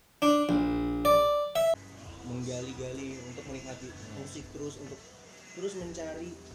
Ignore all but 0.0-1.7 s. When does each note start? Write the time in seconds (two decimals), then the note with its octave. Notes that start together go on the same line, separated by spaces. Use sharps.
0.22 D4
0.49 A#1
1.05 D5
1.56 E5